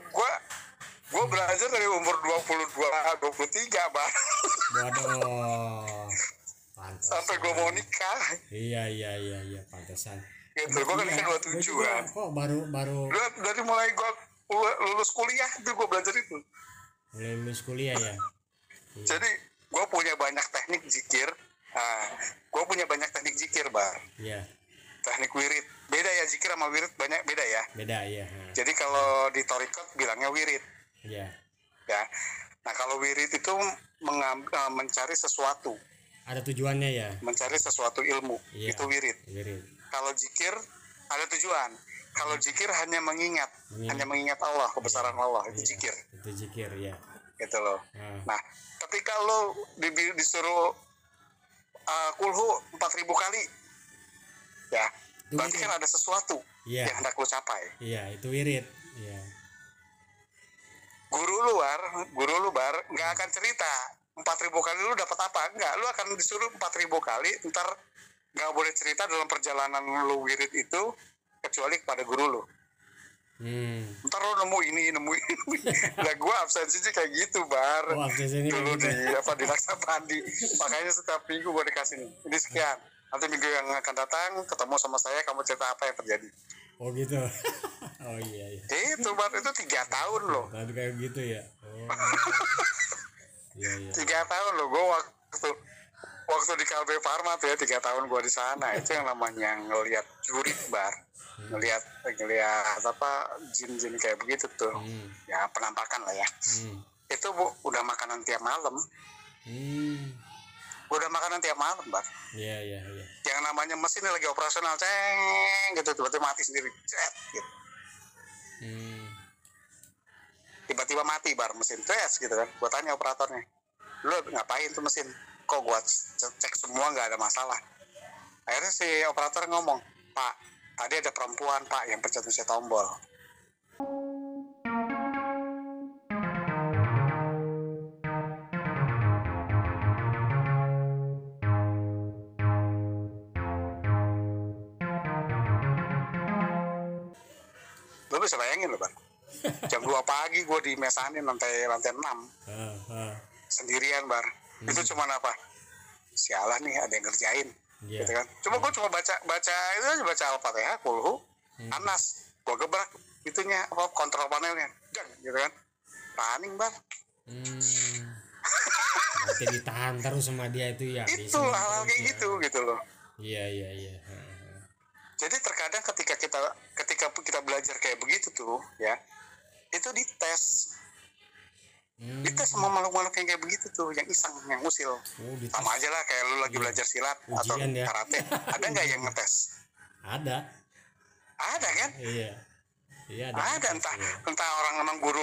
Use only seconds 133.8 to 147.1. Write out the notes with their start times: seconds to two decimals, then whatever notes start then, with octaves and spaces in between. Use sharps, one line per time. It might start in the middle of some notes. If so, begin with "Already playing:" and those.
Already playing: C#4
134.65 A#3
134.90 C#4
135.14 C#4
136.10 G#3
136.23 F3
136.35 F3
136.48 D#3
136.73 G#2
136.84 A#2
136.96 C#3
137.08 D#3
138.04 D#3
138.53 F3
138.65 D#3
138.76 C#3
138.88 A#2
139.01 G#2
139.25 F2
139.49 G#2
139.65 F2
139.82 G#2
139.98 A#2
140.13 A#2
140.30 C#3
140.46 C#3
141.42 G#2
142.39 G#2
143.35 F2
143.84 G#2
144.81 F3
145.05 D#3
145.29 A#2
145.45 G#2
145.62 C#3
145.77 F3
145.90 C#3
146.14 F3
146.28 G#3
146.40 F3